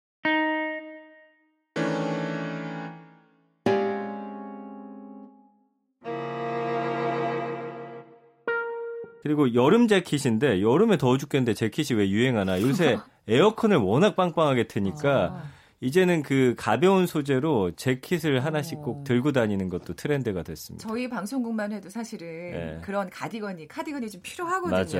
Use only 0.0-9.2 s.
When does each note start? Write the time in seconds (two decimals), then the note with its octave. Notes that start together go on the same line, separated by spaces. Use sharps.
0.25 D#4
1.76 D#3 E3 A3 C#4 D4
3.66 G#3 C4 C#4 G4 D5 F5
6.04 C#3 F3 A#3 E4
8.47 A#4